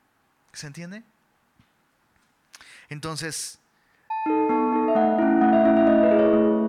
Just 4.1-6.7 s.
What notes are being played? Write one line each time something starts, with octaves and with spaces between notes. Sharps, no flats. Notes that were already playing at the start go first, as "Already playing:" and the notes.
Already playing: A5
D#4 A4
B3 A5
D#4 A4
E5
A3 F#5
C#4 E4
A3 F#5
E5
C#4 E4 E5
E5
A3 D#5
B4
E4 G#4
C#5
A3